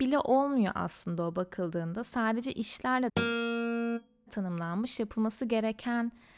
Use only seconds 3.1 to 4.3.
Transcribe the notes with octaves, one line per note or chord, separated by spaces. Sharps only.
A#3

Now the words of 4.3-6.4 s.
tanımlanmış, yapılması gereken,